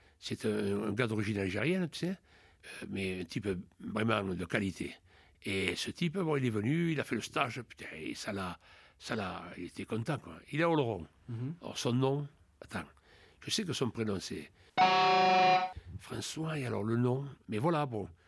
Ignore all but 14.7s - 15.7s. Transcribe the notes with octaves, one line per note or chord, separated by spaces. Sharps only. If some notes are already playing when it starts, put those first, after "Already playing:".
F#5 A#5